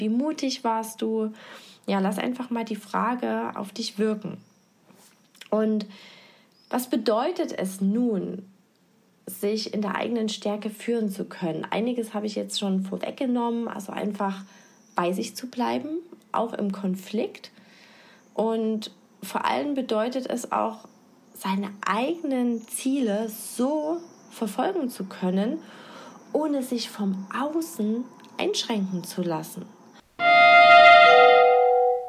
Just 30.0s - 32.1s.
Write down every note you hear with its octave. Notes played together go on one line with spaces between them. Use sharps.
D#5 F5
B4 F#5 G5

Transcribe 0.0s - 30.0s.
Wie mutig warst du? Ja, lass einfach mal die Frage auf dich wirken. Und was bedeutet es nun, sich in der eigenen Stärke führen zu können? Einiges habe ich jetzt schon vorweggenommen, also einfach bei sich zu bleiben, auch im Konflikt. Und vor allem bedeutet es auch, seine eigenen Ziele so verfolgen zu können, ohne sich vom Außen einschränken zu lassen.